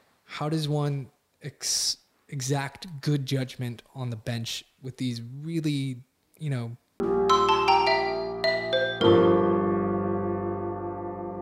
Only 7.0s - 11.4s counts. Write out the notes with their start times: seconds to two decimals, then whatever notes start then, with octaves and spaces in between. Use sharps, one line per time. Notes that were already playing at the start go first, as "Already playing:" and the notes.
Already playing: A#1 A#2 G3
7.30 C6 E6
7.49 A5 C6
7.68 G5 A#5
7.87 E5 G5
8.44 E5
8.73 C5
9.01 G1 G2 F3 A#4